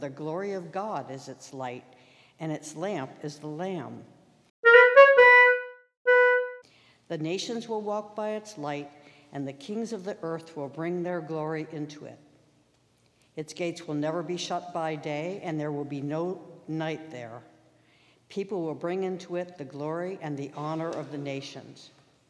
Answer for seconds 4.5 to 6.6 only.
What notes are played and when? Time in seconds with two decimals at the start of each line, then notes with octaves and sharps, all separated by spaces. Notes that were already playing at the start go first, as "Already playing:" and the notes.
4.65 A#4
4.74 B4
4.96 C#5
5.18 B4
6.07 B4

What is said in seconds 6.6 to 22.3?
The nations will walk by its light, and the kings of the earth will bring their glory into it. Its gates will never be shut by day, and there will be no night there. People will bring into it the glory and the honor of the nations.